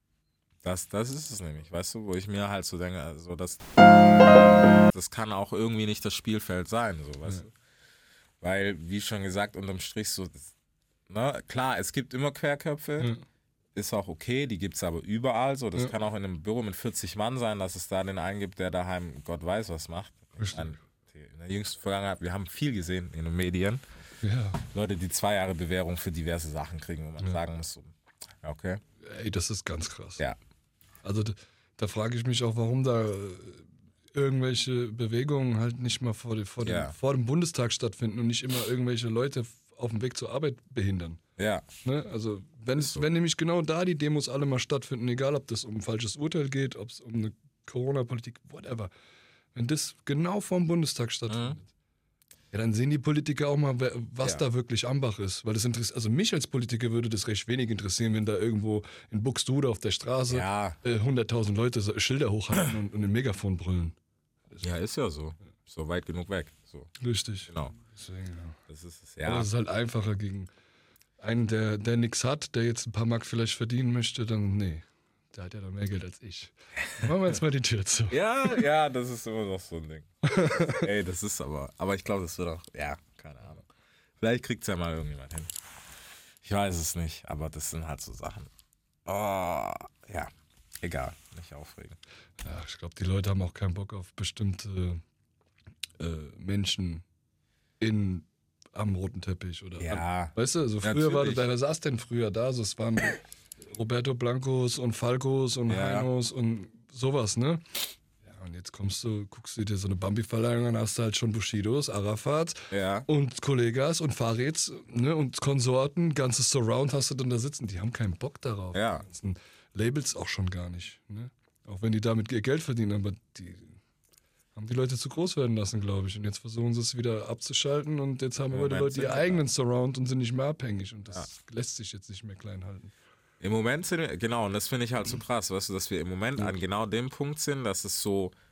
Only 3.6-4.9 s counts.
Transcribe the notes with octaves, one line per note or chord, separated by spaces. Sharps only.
G#2 F3 F5
C5
D#5
C5
G#2 F3